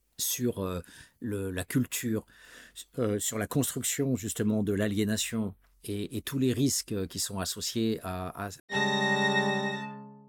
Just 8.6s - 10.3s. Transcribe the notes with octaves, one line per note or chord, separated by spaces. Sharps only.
C#3 G3 G#3 A5 A#6